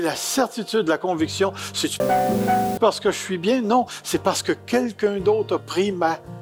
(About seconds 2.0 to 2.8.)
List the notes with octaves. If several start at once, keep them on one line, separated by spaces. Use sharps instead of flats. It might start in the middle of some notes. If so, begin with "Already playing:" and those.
Already playing: C3 G3 B3 C5 D5
F#5
A2 G3 B3
F#5